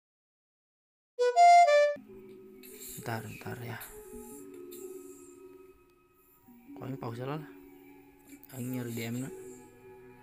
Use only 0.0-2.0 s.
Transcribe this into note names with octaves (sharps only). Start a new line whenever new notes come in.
B4
F5
D5